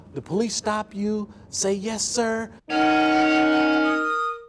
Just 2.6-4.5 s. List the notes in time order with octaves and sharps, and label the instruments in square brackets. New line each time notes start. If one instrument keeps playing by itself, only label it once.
[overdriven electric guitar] C#4 [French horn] D#4 [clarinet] A#4 [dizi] F#5
[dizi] D#6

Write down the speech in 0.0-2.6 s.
the police stop you. Say yes, sir.